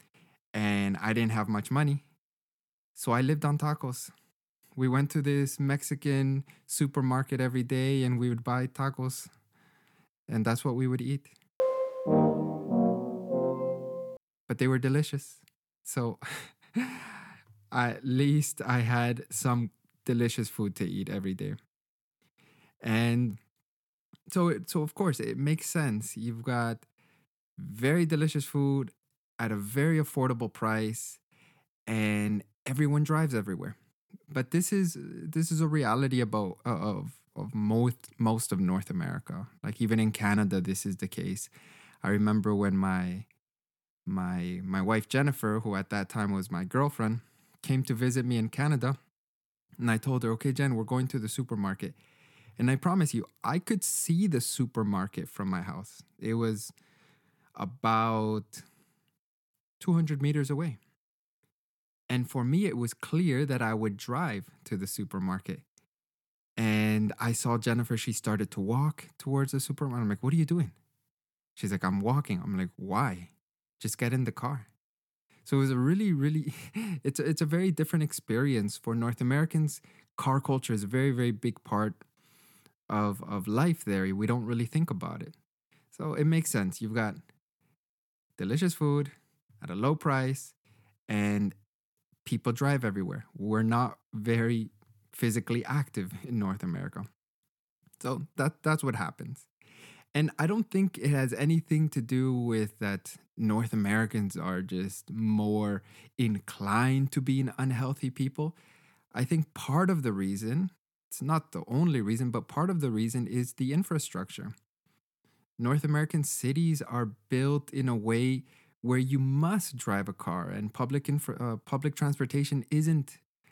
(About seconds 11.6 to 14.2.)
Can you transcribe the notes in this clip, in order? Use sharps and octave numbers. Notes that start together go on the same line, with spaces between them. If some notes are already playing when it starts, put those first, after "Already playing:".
Already playing: C5
G2 D#3 G3 A#3
B2 F#3 A#3
C3 F3 A#3 C5